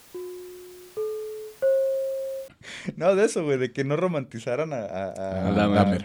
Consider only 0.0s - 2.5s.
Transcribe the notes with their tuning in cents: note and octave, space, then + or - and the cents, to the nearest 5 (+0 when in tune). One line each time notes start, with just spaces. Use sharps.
F#4 -40
A4 -35
C5 +45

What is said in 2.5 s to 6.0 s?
No, de eso, güey, de que no romantizaran a, a, a- A Dahmer.